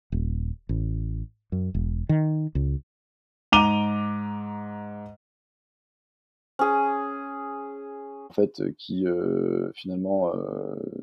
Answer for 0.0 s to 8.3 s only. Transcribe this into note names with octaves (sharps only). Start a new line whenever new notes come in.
D#1
A1
F#2
E1
D#3
C#2
G#2 A#5 D6 D#7 F7 G7
C#4 G#4